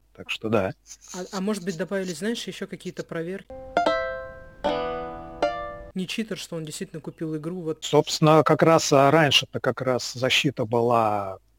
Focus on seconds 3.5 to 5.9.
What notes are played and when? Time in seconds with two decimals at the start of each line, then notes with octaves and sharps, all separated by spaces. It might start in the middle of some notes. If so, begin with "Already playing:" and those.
Already playing: C4
3.77 F5
3.86 C5 E5
4.64 E3 G3 B3 D4
5.42 D5 F5